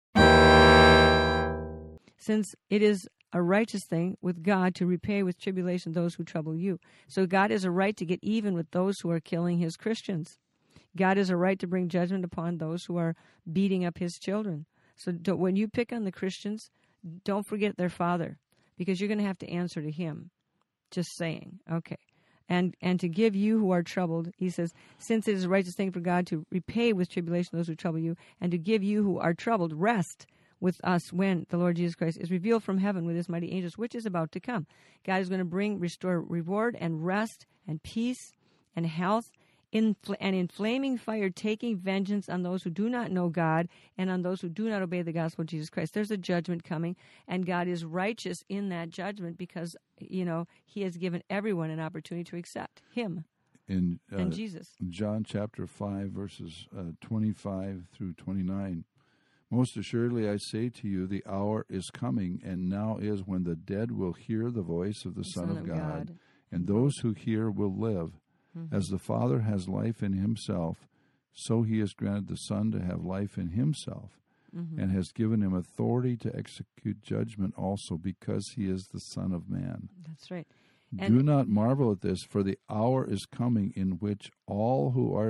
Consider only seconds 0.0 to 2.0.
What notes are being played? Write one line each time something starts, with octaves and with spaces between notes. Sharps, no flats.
D#2 E3 G5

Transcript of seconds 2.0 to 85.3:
since it is a righteous thing with God to repay with tribulation those who trouble you. So God has a right to get even with those who are killing his Christians. God has a right to bring judgment upon those who are beating up his children. So when you pick on the Christians, don't forget their father, because you're going to have to answer to him. Just saying. Okay. And and to give you who are troubled, he says, since it is a righteous thing for God to repay with tribulation those who trouble you, and to give you who are troubled rest with us when the Lord Jesus Christ is revealed from heaven with his mighty angels, which is about to come. God is going to bring, restore reward and rest and peace and health in, and in flaming fire, taking vengeance on those who do not know God and on those who do not obey the gospel of Jesus Christ. There's a judgment coming, and God is righteous in that judgment because, you know, He has given everyone an opportunity to accept Him In uh, and Jesus. John chapter 5, verses uh, 25 through 29. Most assuredly, I say to you, the hour is coming, and now is when the dead will hear the voice of the, Son, of God, and those who hear will live. Mm-hmm. As the Father has life in himself, so he has granted the Son to have life in himself, mm-hmm. and has given him authority to execute judgment also, because he is the Son of Man. That's right. Do not marvel at this, for the hour is coming in which all who are